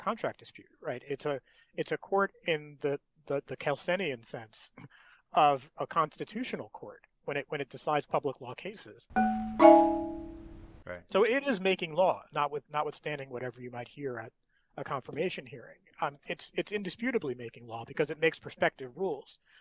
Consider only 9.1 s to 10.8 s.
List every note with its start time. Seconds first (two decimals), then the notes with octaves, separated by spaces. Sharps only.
9.16 A3
9.60 D4 E4 D#5 E5 G#5